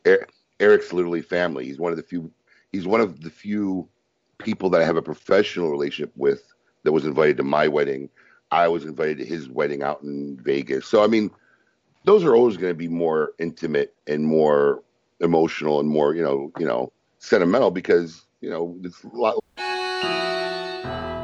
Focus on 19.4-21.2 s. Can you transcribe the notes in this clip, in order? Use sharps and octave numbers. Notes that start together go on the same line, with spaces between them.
F#4 G#5
F3 E4 D#6 F7
A5
E1 E5 B5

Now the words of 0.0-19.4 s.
Er- Eric's literally family. He's one of the few. He's one of the few people that I have a professional relationship with that was invited to my wedding. I was invited to his wedding out in Vegas. So I mean, those are always going to be more intimate and more emotional and more, you know, you know, sentimental because you know there's a lot, a